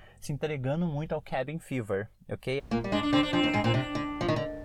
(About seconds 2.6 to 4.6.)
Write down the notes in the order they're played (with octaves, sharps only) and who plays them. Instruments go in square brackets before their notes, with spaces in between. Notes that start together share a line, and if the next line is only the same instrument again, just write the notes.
[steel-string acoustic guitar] A#2 A#3
G3
[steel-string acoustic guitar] G#2 G#3 [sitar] D4
[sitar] D4
[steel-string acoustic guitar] D3 [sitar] C4
[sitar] D4
[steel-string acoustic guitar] F2 F3 [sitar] C4
[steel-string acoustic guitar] D#2 D#3
G#2 G#3
[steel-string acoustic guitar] A#2 A#3 [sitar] C4
[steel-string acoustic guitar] C3 [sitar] D4
[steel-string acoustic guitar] D3
F3
D#3
D3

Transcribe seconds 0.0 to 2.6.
se entregando muito ao cabin fever, ok?